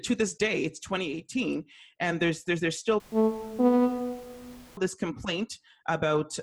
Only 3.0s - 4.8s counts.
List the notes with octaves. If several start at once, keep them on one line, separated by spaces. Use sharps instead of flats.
A3
B3